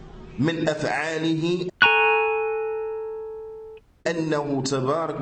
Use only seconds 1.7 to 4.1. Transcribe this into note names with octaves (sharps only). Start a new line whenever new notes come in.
A4 G#5 A#5 C#6 F#6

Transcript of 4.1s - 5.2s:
أنه تبارك